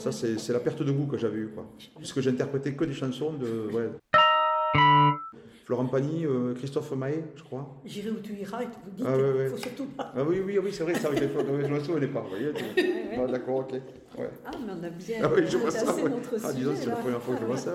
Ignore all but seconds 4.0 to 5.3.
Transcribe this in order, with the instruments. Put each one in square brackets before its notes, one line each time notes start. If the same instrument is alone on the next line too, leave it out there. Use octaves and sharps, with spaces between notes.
[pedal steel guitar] D#5 A#5 [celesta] E6
[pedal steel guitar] D3 B5